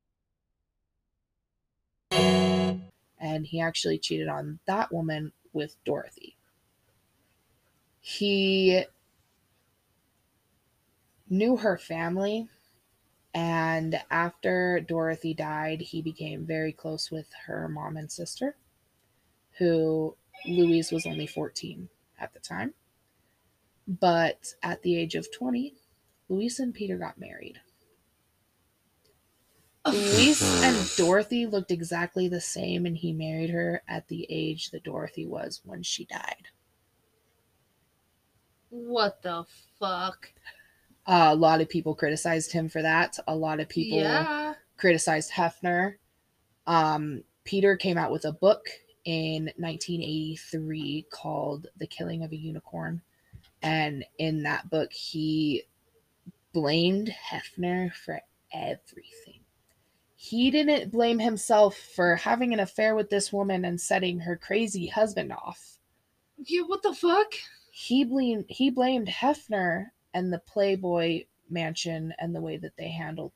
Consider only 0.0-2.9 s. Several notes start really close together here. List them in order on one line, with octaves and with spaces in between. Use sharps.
F#3 E3 F#2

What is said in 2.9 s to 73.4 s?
And he actually cheated on that woman with Dorothy. He knew her family. And after Dorothy died, he became very close with her mom and sister, who Louise was only 14 at the time. But at the age of 20, Louise and Peter got married. Louise and Dorothy looked exactly the same, and he married her at the age that Dorothy was when she died. What the fuck? Uh, a lot of people criticized him for that. A lot of people Yeah. criticized Hefner. Um, Peter came out with a book in 1983 called The Killing of a Unicorn. And in that book, he blamed Hefner for everything. He didn't blame himself for having an affair with this woman and setting her crazy husband off. Yeah, what the fuck? He blamed he blamed Hefner and the Playboy mansion and the way that they handled